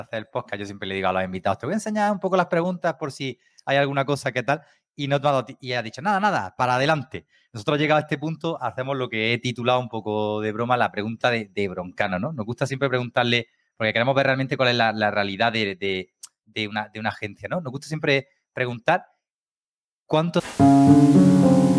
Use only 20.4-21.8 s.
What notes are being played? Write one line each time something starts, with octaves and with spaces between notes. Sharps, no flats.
C#3
D3
F#3
C4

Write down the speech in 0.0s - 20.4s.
hacer el podcast. Yo siempre le digo a los invitados, te voy a enseñar un poco las preguntas por si hay alguna cosa que tal. Y no te y ha dicho, nada, nada, para adelante. Nosotros llegado a este punto, hacemos lo que he titulado un poco de broma la pregunta de, broncano, ¿no? Nos gusta siempre preguntarle, porque queremos ver realmente cuál es la, realidad de, de una, de una agencia, ¿no? Nos gusta siempre preguntar cuánto